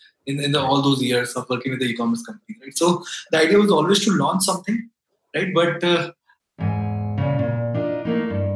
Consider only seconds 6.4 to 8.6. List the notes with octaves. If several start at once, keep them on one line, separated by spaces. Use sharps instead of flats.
E2 G#2 G#5
A#2 C#3
A#2
D4 D#4 F4
A3 A#3 D#4
G2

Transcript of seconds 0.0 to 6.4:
in, in the, all those years of working with the e-commerce company. Right? So the idea was always to launch something, right? But uh,